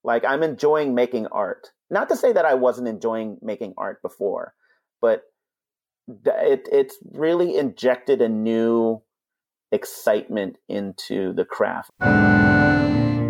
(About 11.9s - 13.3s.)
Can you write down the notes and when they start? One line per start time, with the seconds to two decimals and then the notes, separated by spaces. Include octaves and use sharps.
12.02 B1 E2 G#2 D3 C4 D4 F#5
12.91 A#2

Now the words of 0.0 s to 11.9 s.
Like I'm enjoying making art. Not to say that I wasn't enjoying making art before, but it it's really injected a new excitement into the craft.